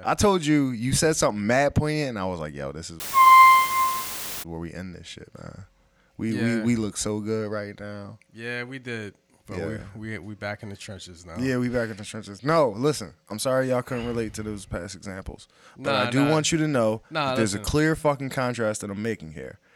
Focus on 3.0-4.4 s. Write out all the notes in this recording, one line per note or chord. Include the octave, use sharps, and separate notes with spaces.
C6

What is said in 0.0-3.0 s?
I told you, you said something mad poignant, and I was like, "Yo, this is